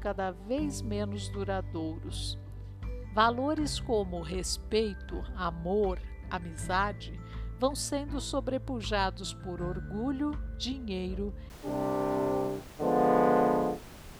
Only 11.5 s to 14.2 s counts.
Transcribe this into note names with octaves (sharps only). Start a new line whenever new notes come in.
C2 C3 G3 D4 G4
D3 F3 G#3 B3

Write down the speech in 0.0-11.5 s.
cada vez menos duradouros. Valores como respeito, amor, amizade vão sendo sobrepujados por orgulho, dinheiro